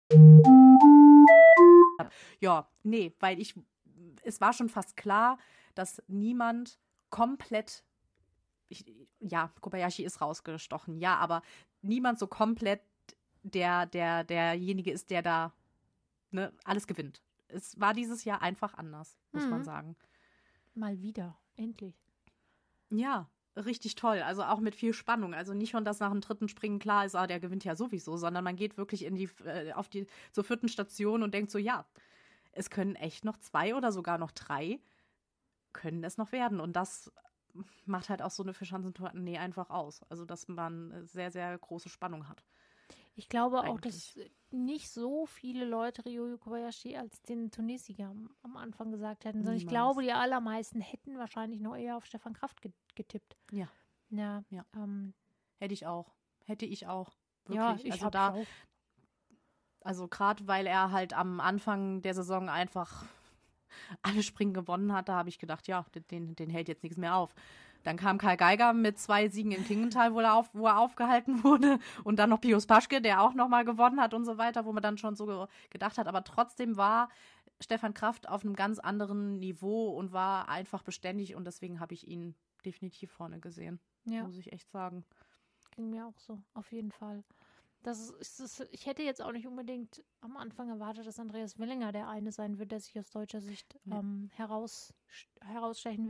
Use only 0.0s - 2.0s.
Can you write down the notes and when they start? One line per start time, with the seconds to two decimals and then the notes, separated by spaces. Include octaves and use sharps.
0.12 D#3
0.46 C4
0.81 D4
1.28 E5
1.58 F4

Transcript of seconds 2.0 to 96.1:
habe, ja. ja, nee, weil ich, es war schon fast klar, dass niemand komplett, ich, ja, Kobayashi ist rausgestochen, ja, aber niemand so komplett der, der, derjenige ist, der da ne, alles gewinnt. Es war dieses Jahr einfach anders, muss mhm. man sagen. Mal wieder, endlich. Ja, richtig toll. Also auch mit viel Spannung. Also nicht schon, dass nach dem dritten Springen klar ist, ah, der gewinnt ja sowieso, sondern man geht wirklich in die, äh, auf die, zur vierten Station und denkt so, ja, es können echt noch zwei oder sogar noch drei, können es noch werden. Und das macht halt auch so eine Vierschanzentournee einfach aus. Also, dass man sehr, sehr große Spannung hat. Ich glaube Eigentlich. auch, dass nicht so viele Leute Ryoyo Kobayashi als den Tunesier am, am Anfang gesagt hätten, sondern Niemals. ich glaube, die allermeisten hätten wahrscheinlich noch eher auf Stefan Kraft getippt. Ja. Ja. ja. Ähm, Hätte ich auch. Hätte ich auch. Wirklich. Ja, ich also da. Auch. Also gerade weil er halt am Anfang der Saison einfach alle Springen gewonnen hat, da habe ich gedacht, ja, den, den hält jetzt nichts mehr auf. Dann kam Karl Geiger mit zwei Siegen in Klingenthal, wo er, auf, wo er aufgehalten wurde. Und dann noch Pius Paschke, der auch nochmal gewonnen hat und so weiter, wo man dann schon so gedacht hat. Aber trotzdem war Stefan Kraft auf einem ganz anderen Niveau und war einfach beständig. Und deswegen habe ich ihn definitiv vorne gesehen. Ja. Muss ich echt sagen. Ging mir auch so, auf jeden Fall. Das ist, ist, ich hätte jetzt auch nicht unbedingt am Anfang erwartet, dass Andreas Willinger der eine sein wird, der sich aus deutscher Sicht ja. ähm, heraus, herausstechen